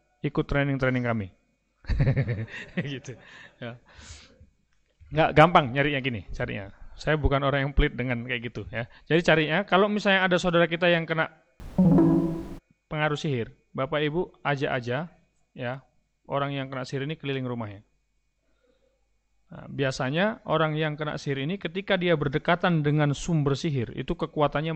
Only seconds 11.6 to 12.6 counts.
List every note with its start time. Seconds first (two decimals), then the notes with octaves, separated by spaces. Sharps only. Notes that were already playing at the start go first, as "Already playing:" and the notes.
11.78 F#3
11.85 E3
11.91 C#4
11.98 E4